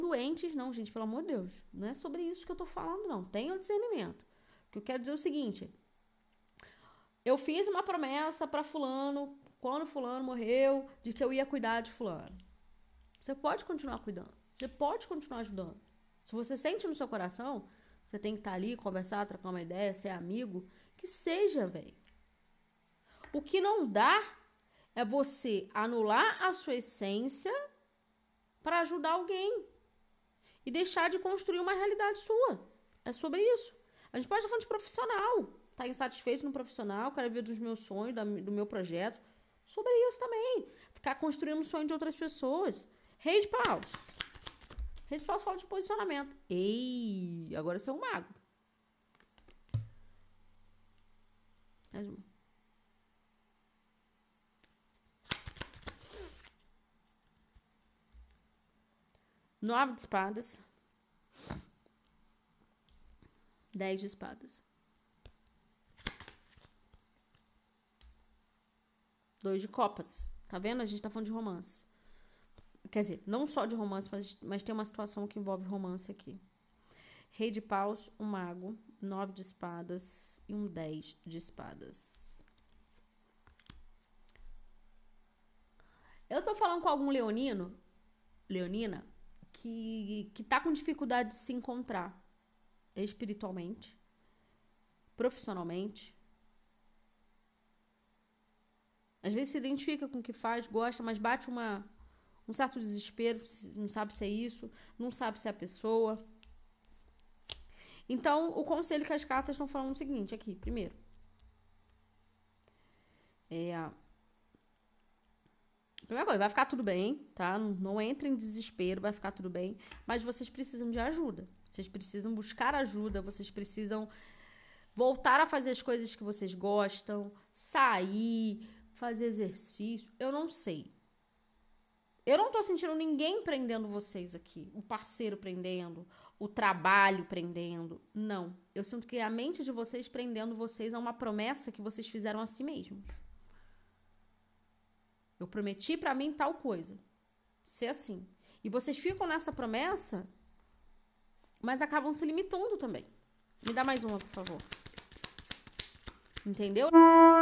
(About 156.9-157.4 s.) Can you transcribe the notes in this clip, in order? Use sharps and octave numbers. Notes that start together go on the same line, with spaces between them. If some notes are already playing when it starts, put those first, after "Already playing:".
E4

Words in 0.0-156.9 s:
doentes, não, gente, pelo amor de Deus. Não é sobre isso que eu tô falando, não. Tenham discernimento. O que eu quero dizer é o seguinte: eu fiz uma promessa para fulano, quando fulano morreu, de que eu ia cuidar de fulano. Você pode continuar cuidando. Você pode continuar ajudando. Se você sente no seu coração, você tem que estar tá ali, conversar, trocar uma ideia, ser amigo, que seja, velho. O que não dá é você anular a sua essência para ajudar alguém e deixar de construir uma realidade sua. É sobre isso. A gente pode estar falando de profissional tá insatisfeito no profissional, quero ver dos meus sonhos, do meu projeto. Sobre isso também. Ficar construindo o sonho de outras pessoas. Rei de paus. Fala de posicionamento. Ei, agora você é um mago. Mais uma. Nove de espadas. Dez de espadas. Dois de copas. Tá vendo? A gente tá falando de romance. Quer dizer, não só de romance, mas, mas tem uma situação que envolve romance aqui. Rei de paus, um mago, nove de espadas e um dez de espadas. Eu tô falando com algum leonino, leonina, que, que tá com dificuldade de se encontrar espiritualmente, profissionalmente, Às vezes se identifica com o que faz, gosta, mas bate uma, um certo desespero, não sabe se é isso, não sabe se é a pessoa. Então, o conselho que as cartas estão falando é o seguinte aqui, primeiro. É. Primeira coisa, vai ficar tudo bem, tá? Não, não entre em desespero, vai ficar tudo bem. Mas vocês precisam de ajuda. Vocês precisam buscar ajuda, vocês precisam voltar a fazer as coisas que vocês gostam, sair, fazer exercício. Eu não sei. Eu não tô sentindo ninguém prendendo vocês aqui. O parceiro prendendo, o trabalho prendendo. Não. Eu sinto que a mente de vocês prendendo vocês a uma promessa que vocês fizeram a si mesmos. Eu prometi para mim tal coisa. Ser assim. E vocês ficam nessa promessa, mas acabam se limitando também. Me dá mais uma, por favor. Entendeu,